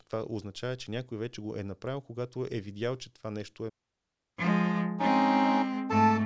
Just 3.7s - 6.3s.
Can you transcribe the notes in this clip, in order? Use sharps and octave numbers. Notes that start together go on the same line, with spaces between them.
F3 G#3
G#3 C4 C#4 D#4
G#2 A3 A4 A5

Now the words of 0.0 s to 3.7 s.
Това означава, че някой вече го е направил, когато е видял, че това нещо е